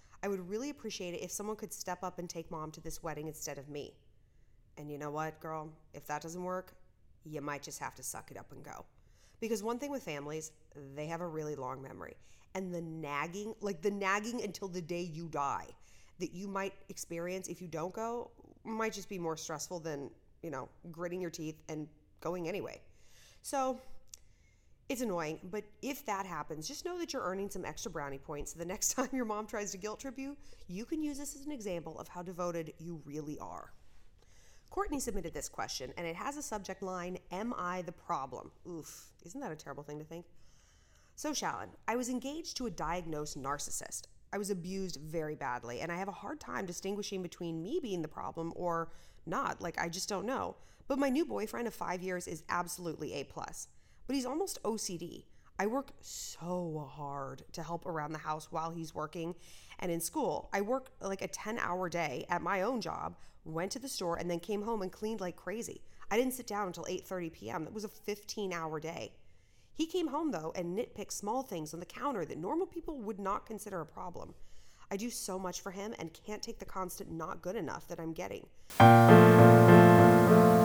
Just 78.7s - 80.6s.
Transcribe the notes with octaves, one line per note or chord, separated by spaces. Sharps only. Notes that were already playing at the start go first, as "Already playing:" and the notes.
A#2 G5
F3 A3
A#2
F3 A3
A#2
F3 A3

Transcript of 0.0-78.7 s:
I would really appreciate it if someone could step up and take mom to this wedding instead of me. And you know what, girl? If that doesn't work, you might just have to suck it up and go. Because one thing with families, they have a really long memory. And the nagging, like the nagging until the day you die, that you might experience if you don't go, might just be more stressful than, you know, gritting your teeth and going anyway. So it's annoying, but if that happens, just know that you're earning some extra brownie points. The next time your mom tries to guilt trip you, you can use this as an example of how devoted you really are. Courtney submitted this question, and it has a subject line Am I the problem? Oof, isn't that a terrible thing to think? So, Shallon, I was engaged to a diagnosed narcissist. I was abused very badly, and I have a hard time distinguishing between me being the problem or not. Like, I just don't know. But my new boyfriend of five years is absolutely A. plus. But he's almost OCD. I work so hard to help around the house while he's working and in school. I work like a 10 hour day at my own job, went to the store, and then came home and cleaned like crazy. I didn't sit down until 8:30 p.m. It was a 15 hour day. He came home though and nitpicked small things on the counter that normal people would not consider a problem. I do so much for him and can't take the constant not good enough that I'm getting.